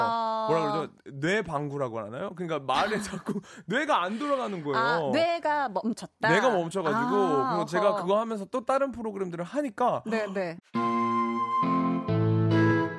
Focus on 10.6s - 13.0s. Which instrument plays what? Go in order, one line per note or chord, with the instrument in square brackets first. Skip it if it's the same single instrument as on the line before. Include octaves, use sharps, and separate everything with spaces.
[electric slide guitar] A#3 F4 [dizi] C6
[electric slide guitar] F3 A3 C4
[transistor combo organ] A2 E3 [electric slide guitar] A3
[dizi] E4 [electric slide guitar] G#4 B4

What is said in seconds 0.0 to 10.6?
아. 뭐라 그러죠? 뇌 방구라고 하나요? 그러니까 말에 자꾸 뇌가 안 돌아가는 거예요. 아, 뇌가 멈췄다. 뇌가 멈춰가지고 아, 그리고 제가. 그거 하면서 또 다른 프로그램들을 하니까 네네.